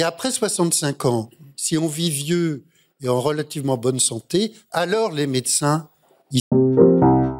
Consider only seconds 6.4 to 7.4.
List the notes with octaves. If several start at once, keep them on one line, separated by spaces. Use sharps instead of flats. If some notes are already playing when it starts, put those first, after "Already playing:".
C3
F3 C4 G4 A#4
C2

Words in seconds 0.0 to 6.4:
après 65 ans, si on vit vieux et en relativement bonne santé, alors les médecins y